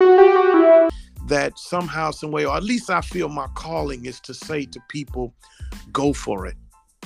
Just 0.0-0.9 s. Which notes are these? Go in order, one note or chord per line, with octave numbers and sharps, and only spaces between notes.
F#4
G4
F#4
E4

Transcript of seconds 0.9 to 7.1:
that somehow, some way, or at least I feel my calling is to say to people, go for it.